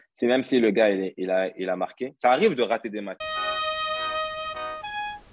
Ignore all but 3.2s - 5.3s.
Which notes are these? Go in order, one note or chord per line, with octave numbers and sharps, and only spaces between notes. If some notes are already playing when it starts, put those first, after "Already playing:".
Already playing: D#5
G#3 C#4 F#4
B3 D#4 F#4
B3 D#4 F#4 D#5
G#5